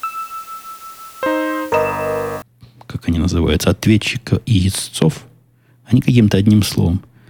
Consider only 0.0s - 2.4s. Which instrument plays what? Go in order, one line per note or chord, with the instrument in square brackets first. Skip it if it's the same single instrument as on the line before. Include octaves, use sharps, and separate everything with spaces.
[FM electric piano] E6
[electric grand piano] D#4 C5
[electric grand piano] G1 E7 [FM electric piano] A#4 B4 D#5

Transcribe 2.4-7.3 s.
как они называются, ответчика и истцов. Они каким-то одним словом